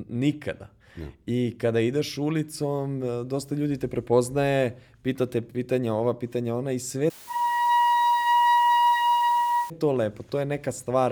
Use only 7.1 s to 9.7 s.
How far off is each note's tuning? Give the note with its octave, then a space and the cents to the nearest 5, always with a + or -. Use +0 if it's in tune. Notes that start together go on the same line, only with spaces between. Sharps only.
A#5 +45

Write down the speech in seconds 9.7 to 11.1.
to lepo. To je neka stvar